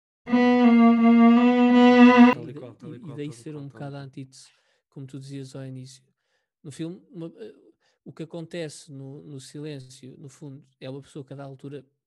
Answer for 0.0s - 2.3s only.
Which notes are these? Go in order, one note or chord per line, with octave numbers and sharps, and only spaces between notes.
B3
A#3
A#3
B3
B3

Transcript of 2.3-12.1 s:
tal e qual, tal e qual. E daí ser um bocado a antítese como tu dizias ao início. No filme, uma, eh, o que acontece no, no, silêncio, no fundo, é uma pessoa que a da altura